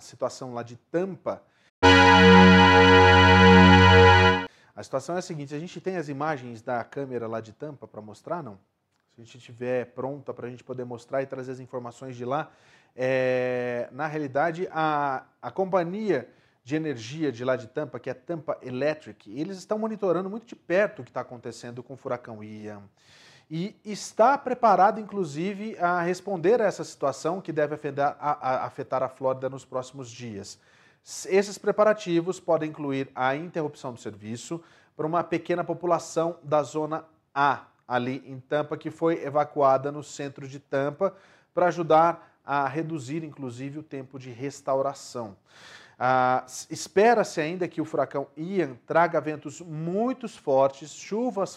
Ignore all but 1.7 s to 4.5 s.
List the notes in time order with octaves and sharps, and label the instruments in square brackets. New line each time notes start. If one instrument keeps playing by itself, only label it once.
[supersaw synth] F#2 A#4 G#5 B5 F#6